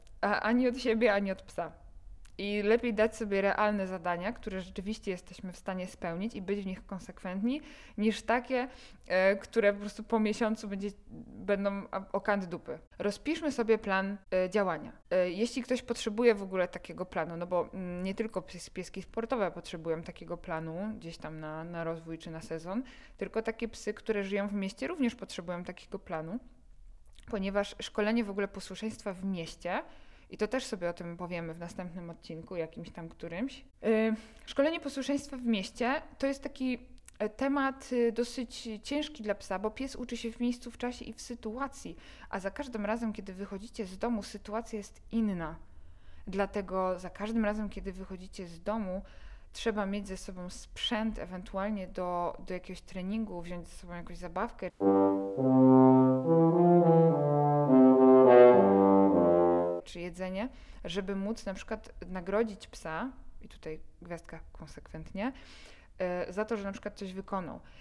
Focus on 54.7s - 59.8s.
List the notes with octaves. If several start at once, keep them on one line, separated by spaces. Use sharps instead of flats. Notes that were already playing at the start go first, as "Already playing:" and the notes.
G2
C3
E3
F3
E3
D3
C3
C3
B2
G2
F2